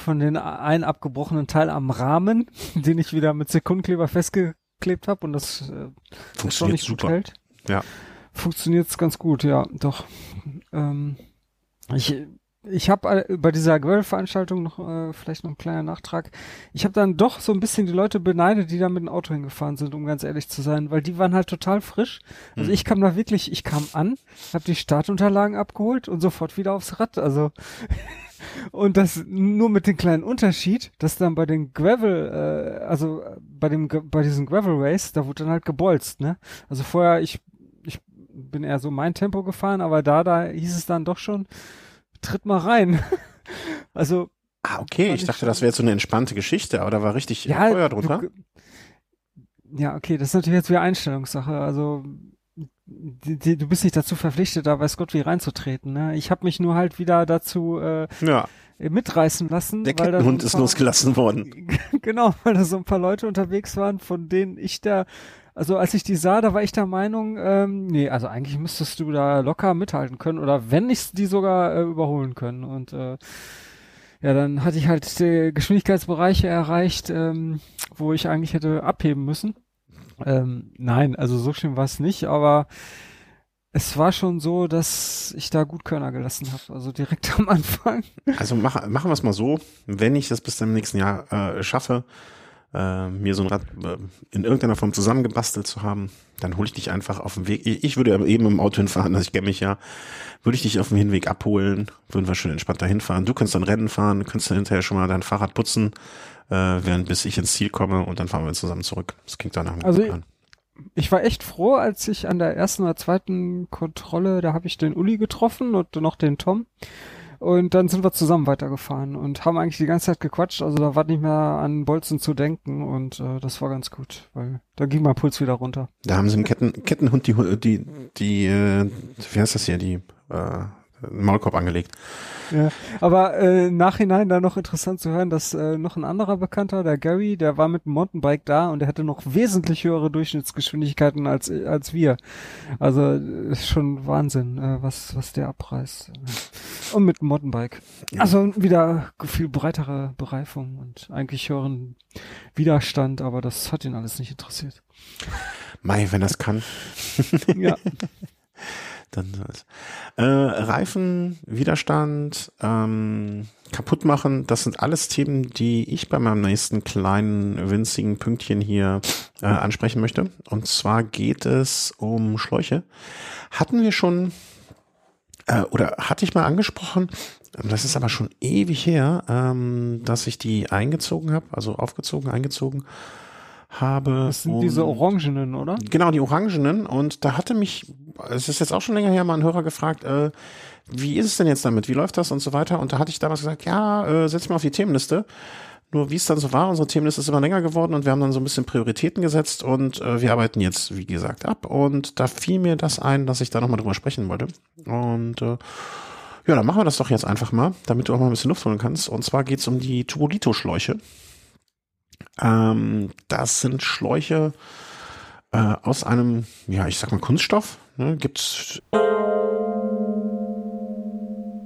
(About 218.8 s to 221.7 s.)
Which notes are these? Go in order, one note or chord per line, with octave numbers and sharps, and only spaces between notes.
G#3 A3 C5 D#5 F5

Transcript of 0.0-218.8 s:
von den einen abgebrochenen Teil am Rahmen, den ich wieder mit Sekundenkleber festgeklebt habe und das äh, funktioniert nicht super. Hält, ja. Funktioniert es ganz gut, ja, doch. Ähm, ich ich habe bei dieser Gravel-Veranstaltung noch äh, vielleicht noch ein kleiner Nachtrag. Ich habe dann doch so ein bisschen die Leute beneidet, die da mit dem Auto hingefahren sind, um ganz ehrlich zu sein, weil die waren halt total frisch. Also mhm. ich kam da wirklich, ich kam an, habe die Startunterlagen abgeholt und sofort wieder aufs Rad. Also und das nur mit dem kleinen Unterschied, dass dann bei den Gravel, äh, also bei dem bei diesem Gravel Race, da wurde dann halt gebolzt, ne? Also vorher ich ich bin eher so mein Tempo gefahren, aber da da hieß es dann doch schon tritt mal rein. also Ah, okay, ich dachte, das wäre jetzt so eine entspannte Geschichte, aber da war richtig ja, Feuer drunter. Du, ja, okay, das ist natürlich jetzt wieder Einstellungssache. Also die, die, du bist nicht dazu verpflichtet, da weiß Gott wie reinzutreten. Ne? Ich habe mich nur halt wieder dazu äh, ja. mitreißen lassen. Der Kettenhund ist losgelassen worden. genau, weil da so ein paar Leute unterwegs waren, von denen ich da, also als ich die sah, da war ich der Meinung, ähm, nee, also eigentlich müsstest du da locker mithalten können oder wenn nicht die sogar äh, überholen können. Und äh, ja, dann hatte ich halt die Geschwindigkeitsbereiche erreicht, ähm, wo ich eigentlich hätte abheben müssen. Ähm, nein, also so schlimm war es nicht, aber es war schon so, dass ich da gut Körner gelassen habe, also direkt am Anfang. Also mach, machen wir es mal so, wenn ich das bis zum nächsten Jahr äh, schaffe, äh, mir so ein Rad äh, in irgendeiner Form zusammengebastelt zu haben, dann hole ich dich einfach auf dem Weg. Ich würde aber eben im Auto hinfahren, also ich kenne mich ja, würde ich dich auf dem Hinweg abholen, würden wir schön entspannt dahin fahren. Du könntest dann Rennen fahren, könntest dann hinterher schon mal dein Fahrrad putzen, äh, während bis ich ins Ziel komme und dann fahren wir zusammen zurück. Das klingt dann nach einem also Plan. Ich war echt froh, als ich an der ersten oder zweiten Kontrolle, da habe ich den Uli getroffen und noch den Tom. Und dann sind wir zusammen weitergefahren und haben eigentlich die ganze Zeit gequatscht. Also da war nicht mehr an Bolzen zu denken und äh, das war ganz gut, weil da ging mein Puls wieder runter. Da haben sie im Ketten, Kettenhund die, die, die, äh, wie heißt das hier, die äh, Maulkorb angelegt. Ja, aber äh, Nachhinein da noch interessant zu hören, dass äh, noch ein anderer Bekannter, der Gary, der war mit dem Mountainbike da und der hatte noch wesentlich höhere Durchschnittsgeschwindigkeiten als als wir. Also ist schon Wahnsinn, äh, was was der abreißt. Und mit dem Mountainbike. Also wieder viel breitere Bereifung und eigentlich höheren Widerstand, aber das hat ihn alles nicht interessiert. Mai, wenn das kann. ja. Dann äh, Reifen, Widerstand, ähm, kaputt machen, das sind alles Themen, die ich bei meinem nächsten kleinen winzigen Pünktchen hier äh, ansprechen möchte. Und zwar geht es um Schläuche. Hatten wir schon äh, oder hatte ich mal angesprochen, das ist aber schon ewig her, ähm, dass ich die eingezogen habe, also aufgezogen, eingezogen habe. Das sind diese orangenen, oder? Genau, die orangenen. Und da hatte mich, es ist jetzt auch schon länger her, mal ein Hörer gefragt, äh, wie ist es denn jetzt damit? Wie läuft das und so weiter? Und da hatte ich damals gesagt, ja, äh, setz mal auf die Themenliste. Nur wie es dann so war, unsere Themenliste ist immer länger geworden und wir haben dann so ein bisschen Prioritäten gesetzt und äh, wir arbeiten jetzt, wie gesagt, ab. Und da fiel mir das ein, dass ich da nochmal drüber sprechen wollte. Und äh, ja, dann machen wir das doch jetzt einfach mal, damit du auch mal ein bisschen Luft holen kannst. Und zwar geht's um die Tubolito-Schläuche. Ähm, das sind Schläuche äh, aus einem, ja, ich sag mal Kunststoff. Ne, gibt's